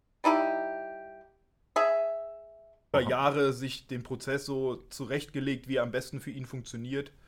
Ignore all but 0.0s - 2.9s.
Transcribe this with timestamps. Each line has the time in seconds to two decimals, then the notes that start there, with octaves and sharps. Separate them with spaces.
0.24 G3 D#4 E4 G4
1.76 G#4 E5